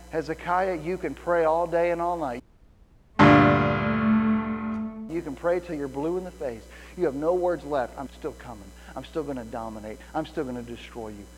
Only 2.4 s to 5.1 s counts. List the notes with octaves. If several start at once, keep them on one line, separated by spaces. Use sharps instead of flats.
D2 G2 A#2 A3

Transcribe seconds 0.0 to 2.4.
Hezekiah, you can pray all day and all night.